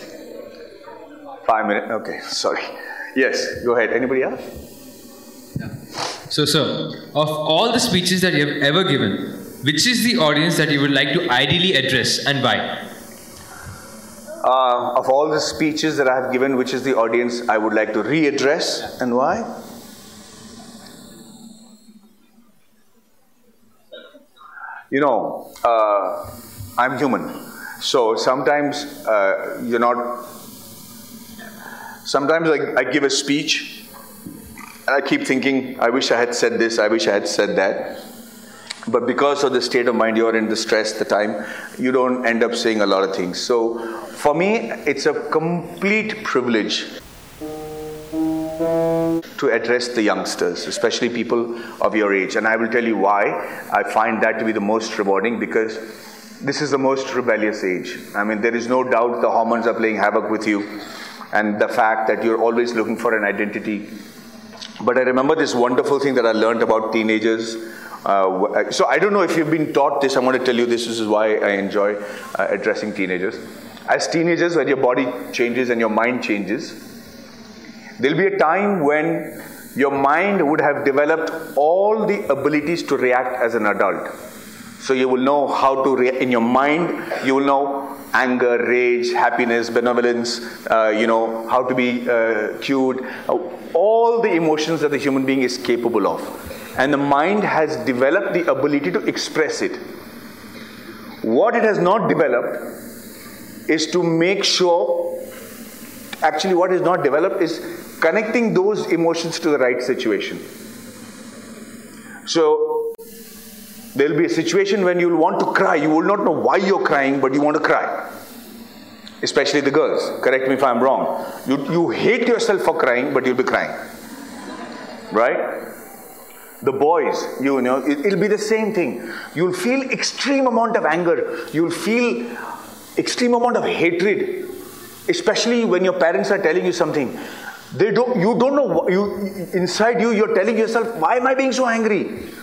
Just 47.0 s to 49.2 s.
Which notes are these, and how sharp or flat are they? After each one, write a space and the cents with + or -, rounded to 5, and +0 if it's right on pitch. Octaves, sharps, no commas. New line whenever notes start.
D#3 -15
D#3 +40
E3 +0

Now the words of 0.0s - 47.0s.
Five minutes. Okay, sorry. Yes, go ahead. Anybody else? Yeah. So, sir, of all the speeches that you have ever given, which is the audience that you would like to ideally address and why? Uh, of all the speeches that I have given, which is the audience I would like to readdress and why? You know, uh, I'm human. So sometimes uh, you're not. Sometimes I, I give a speech and I keep thinking, I wish I had said this, I wish I had said that. But because of the state of mind you're in, the stress, the time, you don't end up saying a lot of things. So for me, it's a complete privilege